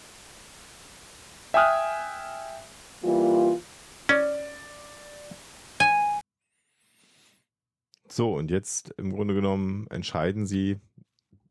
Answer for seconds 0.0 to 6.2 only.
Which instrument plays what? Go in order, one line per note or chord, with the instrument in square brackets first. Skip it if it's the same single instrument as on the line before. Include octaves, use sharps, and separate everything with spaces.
[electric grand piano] E5 G5 G#5 D#6 F6 F#6
[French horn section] E3 G3 A#3 F4
[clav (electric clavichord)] C#4 [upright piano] D5
[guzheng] G#5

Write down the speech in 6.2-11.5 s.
So, und jetzt im Grunde genommen entscheiden sie,